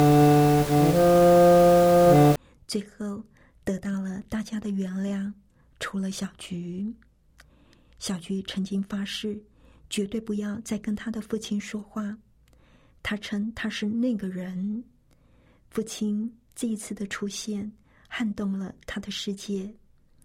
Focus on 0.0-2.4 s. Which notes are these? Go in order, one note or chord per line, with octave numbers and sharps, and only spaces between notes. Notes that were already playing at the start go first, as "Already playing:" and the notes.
Already playing: D3
D3
E3
F3
D3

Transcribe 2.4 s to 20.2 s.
最后得到了大家的原谅。除了小菊，小菊曾经发誓绝对不要再跟他的父亲说话。他称他是那个人。父亲这一次的出现。撼动了他的世界。